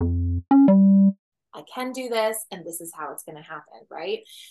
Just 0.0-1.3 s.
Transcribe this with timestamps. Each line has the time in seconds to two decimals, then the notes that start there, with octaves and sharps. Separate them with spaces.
0.01 F2
0.51 C#4
0.68 G3